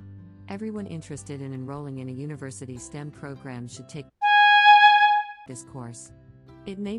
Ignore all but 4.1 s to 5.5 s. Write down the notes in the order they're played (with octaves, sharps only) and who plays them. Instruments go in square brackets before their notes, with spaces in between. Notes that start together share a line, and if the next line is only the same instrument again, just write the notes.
[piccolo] G#5